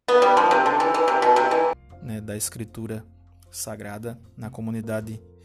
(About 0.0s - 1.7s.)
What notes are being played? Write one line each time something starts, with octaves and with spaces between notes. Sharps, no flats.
B3
G3
F3
C3
D3
E3
E3
C3
B2
C3
E3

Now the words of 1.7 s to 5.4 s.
né, da Escritura Sagrada, na comunidade